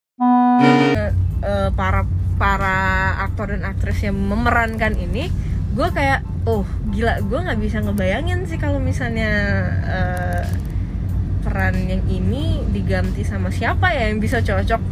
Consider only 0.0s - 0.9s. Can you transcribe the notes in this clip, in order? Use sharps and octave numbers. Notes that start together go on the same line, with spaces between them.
B3
C#3 D4 A#4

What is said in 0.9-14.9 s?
uh, para para aktor dan aktris yang memerankan ini gue kayak oh gila gue nggak bisa ngebayangin sih kalau misalnya uh, peran yang ini diganti sama siapa ya yang bisa cocok.